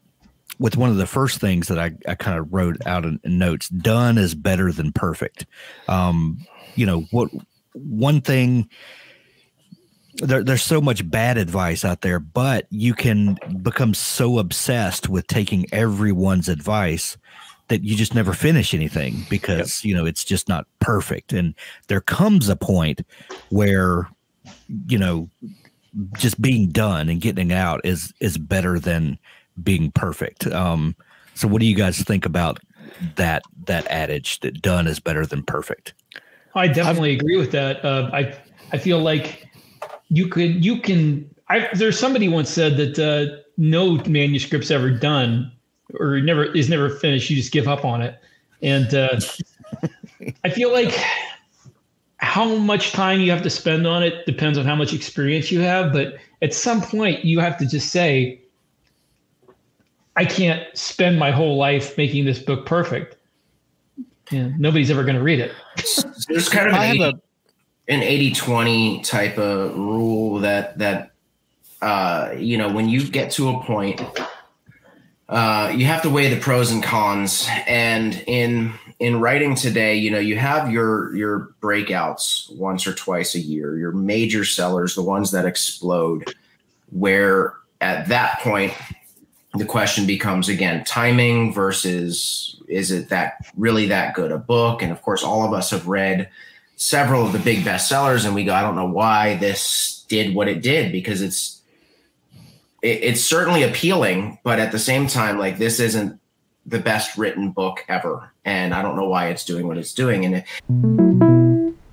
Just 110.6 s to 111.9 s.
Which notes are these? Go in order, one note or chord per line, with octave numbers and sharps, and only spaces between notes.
B2
A3
F#3 E4
B2
E4
B2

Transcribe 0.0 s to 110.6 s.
with one of the first things that I, I kind of wrote out in, in notes done is better than perfect um you know what one thing there, there's so much bad advice out there but you can become so obsessed with taking everyone's advice that you just never finish anything because you know it's just not perfect. And there comes a point where you know just being done and getting out is is better than being perfect. Um so what do you guys think about that that adage that done is better than perfect? I definitely agree with that. Uh, I I feel like you could you can. I, there's somebody once said that uh, no manuscript's ever done or never is never finished. You just give up on it, and uh, I feel like how much time you have to spend on it depends on how much experience you have. But at some point, you have to just say, I can't spend my whole life making this book perfect. Yeah, nobody's ever going to read it. There's kind of I an have 80, a an 80 20 type of rule that that uh you know when you get to a point uh you have to weigh the pros and cons. And in in writing today you know you have your your breakouts once or twice a year your major sellers the ones that explode where at that point the question becomes again timing versus is it that really that good a book? And of course all of us have read several of the big bestsellers and we go i don't know why this did what it did because it's it, it's certainly appealing but at the same time like this isn't the best written book ever and i don't know why it's doing what it's doing. And